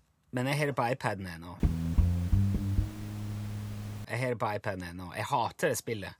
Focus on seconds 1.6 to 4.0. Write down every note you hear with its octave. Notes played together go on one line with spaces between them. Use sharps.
E2
F2
G2
G2
G#2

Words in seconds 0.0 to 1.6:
Men jeg har det på iPaden ennå.